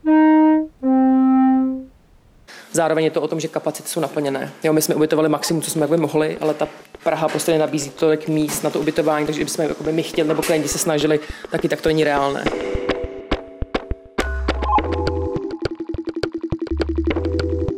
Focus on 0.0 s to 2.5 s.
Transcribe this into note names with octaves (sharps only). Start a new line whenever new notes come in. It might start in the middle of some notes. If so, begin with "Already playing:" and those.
D#4
C4